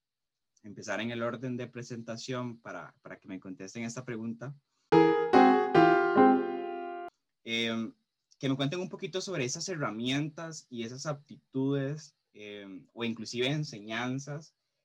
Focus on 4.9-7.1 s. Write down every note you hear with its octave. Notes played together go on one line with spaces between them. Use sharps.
E3 G#4 A#4
G#3 C4 F#4 G#4
E3 F4 G4
G#3 C4